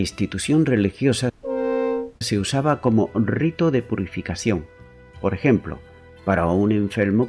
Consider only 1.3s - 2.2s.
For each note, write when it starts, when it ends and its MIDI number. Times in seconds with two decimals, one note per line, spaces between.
1.45 2.04 60
1.45 2.04 70
1.45 2.04 72